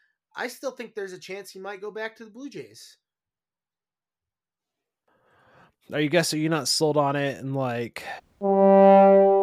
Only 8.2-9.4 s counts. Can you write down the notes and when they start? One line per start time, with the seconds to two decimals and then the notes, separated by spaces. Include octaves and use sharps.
8.44 G3